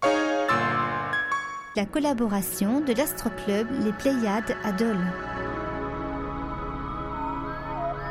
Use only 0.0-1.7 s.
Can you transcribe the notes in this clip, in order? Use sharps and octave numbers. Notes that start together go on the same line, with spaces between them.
D#4 G#4 C#5 F5 C#6
G1 A#2 C6 E6 A6
G#6
C#6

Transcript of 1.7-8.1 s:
la collaboration de l'astroclub Les Pléiades à Dole.